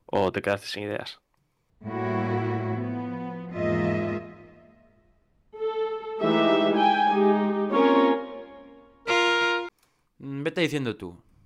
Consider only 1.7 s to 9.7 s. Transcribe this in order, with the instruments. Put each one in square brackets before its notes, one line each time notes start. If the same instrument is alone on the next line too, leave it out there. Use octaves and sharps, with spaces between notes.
[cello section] A2 G3 A#3 E4 F#4
F3 B3
E2 G#2 A#3 F4 D#5 E5
[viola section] A4
E3 G#3 A3 D#4 G4 E5
G5 G#5
G#3 D#4 G4
A#3 C4 C#4 F4 A#4 C#5
[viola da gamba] F4 [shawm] A#4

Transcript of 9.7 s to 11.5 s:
Mm, Vete diciendo tú.